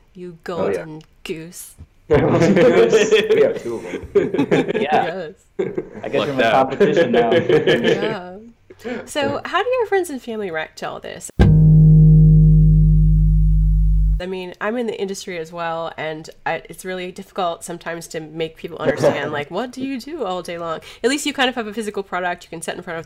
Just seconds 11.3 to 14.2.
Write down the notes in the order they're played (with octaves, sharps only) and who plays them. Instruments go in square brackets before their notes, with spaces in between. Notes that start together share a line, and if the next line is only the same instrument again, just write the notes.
[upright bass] G1 D#3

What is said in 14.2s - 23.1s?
I mean, I'm in the industry as well, and I, it's really difficult sometimes to make people understand, like, what do you do all day long? At least you kind of have a physical product you can set in front of